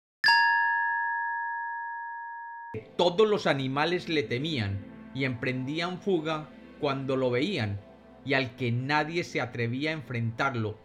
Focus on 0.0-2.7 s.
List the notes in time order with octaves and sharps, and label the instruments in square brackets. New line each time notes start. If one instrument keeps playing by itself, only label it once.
[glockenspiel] A#5 G#6 A6